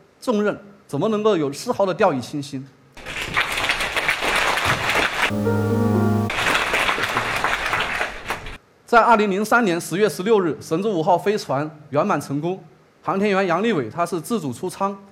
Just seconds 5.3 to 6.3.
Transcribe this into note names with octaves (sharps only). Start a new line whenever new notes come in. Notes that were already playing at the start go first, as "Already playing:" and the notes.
Already playing: G#2 D4
A#4
A#3
F4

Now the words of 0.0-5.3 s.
重任，怎么能够有丝毫的掉以轻心？